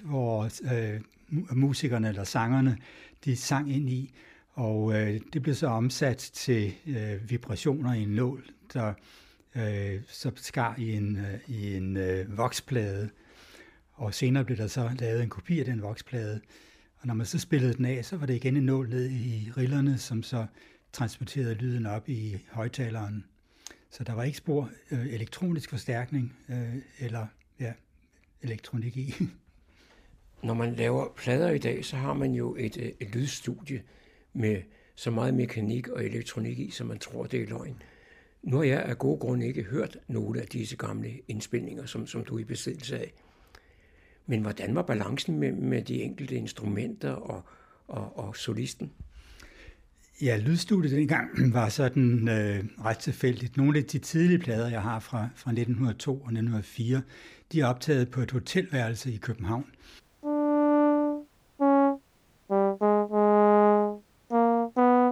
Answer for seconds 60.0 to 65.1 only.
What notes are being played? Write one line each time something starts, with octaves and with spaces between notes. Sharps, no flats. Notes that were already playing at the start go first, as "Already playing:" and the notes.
D4
C#4
G3
G#3
G#3
A#3
B3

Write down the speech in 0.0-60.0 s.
hvor øh, musikerne eller sangerne, de sang ind i, og øh, det blev så omsat til øh, vibrationer i en nål, der øh, så skar i en, øh, i en øh, voksplade. Og senere blev der så lavet en kopi af den voksplade. Og når man så spillede den af, så var det igen en nål ned i rillerne, som så transporterede lyden op i højtaleren. Så der var ikke spor øh, elektronisk forstærkning øh, eller ja, elektronik i. Når man laver plader i dag, så har man jo et, øh, et lydstudie med så meget mekanik og elektronik i, som man tror, det er løgn. Nu har jeg af gode grunde ikke hørt nogle af disse gamle indspilninger, som, som du er i besiddelse af. Men hvordan var balancen med, med de enkelte instrumenter og, og, og solisten? Ja, lydstudiet dengang var sådan øh, ret tilfældigt. Nogle af de tidlige plader, jeg har fra, fra 1902 og 1904, de er optaget på et hotelværelse i København,